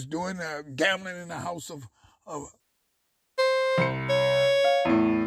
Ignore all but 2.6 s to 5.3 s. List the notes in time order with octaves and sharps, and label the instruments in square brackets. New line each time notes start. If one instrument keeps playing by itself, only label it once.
[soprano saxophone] C5
[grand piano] C2 C#7
[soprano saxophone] C#5
[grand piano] F5
E2 A2